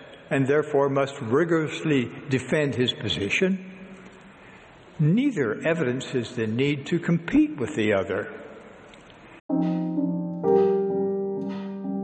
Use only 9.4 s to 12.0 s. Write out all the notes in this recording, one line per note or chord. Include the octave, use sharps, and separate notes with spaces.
F3 C4 D#4
F3 D4
G3 G4 A#4
G3
G3
G3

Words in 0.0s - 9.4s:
and therefore must rigorously defend his position. Neither evidences the need to compete with the other.